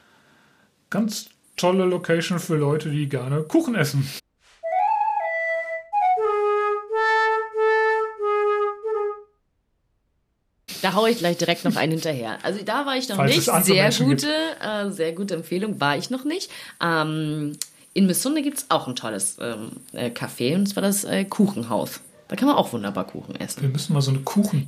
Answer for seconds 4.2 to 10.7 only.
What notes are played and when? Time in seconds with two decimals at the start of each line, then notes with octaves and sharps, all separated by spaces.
4.63 E5
4.72 F#5
4.79 G#5
4.87 A5
4.95 G#5
5.04 A5
5.11 G#5
5.20 E5
5.93 G#5
6.00 F#5
6.17 A4
6.25 G#4
6.90 A4
7.54 A4
8.18 G#4
8.83 A4
8.93 G#4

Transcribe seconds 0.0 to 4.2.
ganz tolle Location für Leute, die gerne Kuchen essen.